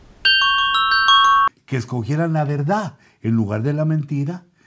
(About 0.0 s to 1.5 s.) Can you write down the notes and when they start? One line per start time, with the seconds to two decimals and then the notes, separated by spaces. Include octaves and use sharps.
0.25 G6 F7 G7
0.42 C#6
0.58 C#6
0.75 E6
0.91 G6
1.08 C#6
1.24 C#6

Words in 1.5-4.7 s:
que escogieran la verdad en lugar de la mentira,